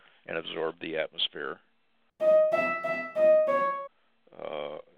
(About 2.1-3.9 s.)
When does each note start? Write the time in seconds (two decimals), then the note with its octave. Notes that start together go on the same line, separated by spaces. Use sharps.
2.20 D#5
2.52 E5
2.84 E5
3.16 D#5
3.48 C#5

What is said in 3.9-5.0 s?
Uh